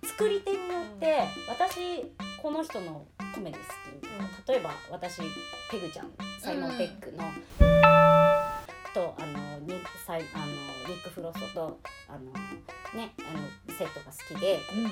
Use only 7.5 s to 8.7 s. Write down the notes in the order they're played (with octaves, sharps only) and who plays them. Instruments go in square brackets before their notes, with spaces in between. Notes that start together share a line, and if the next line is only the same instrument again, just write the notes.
[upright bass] E3 [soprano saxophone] D5
[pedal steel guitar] A5 E6